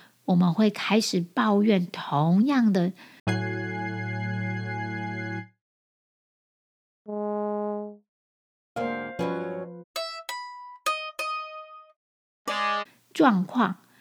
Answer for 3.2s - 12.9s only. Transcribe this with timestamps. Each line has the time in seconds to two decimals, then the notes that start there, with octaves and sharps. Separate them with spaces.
3.27 A2 F#3 G#5 F#6 G#6 C7
7.08 G#3
8.76 D2 G#2 A#3 C5 F5
9.19 G2 F3 F#3 C#4 B4
9.96 E5
10.29 B5
10.86 D#5
11.19 D#5
12.48 G#3 D5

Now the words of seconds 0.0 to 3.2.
我们会开始抱怨同样的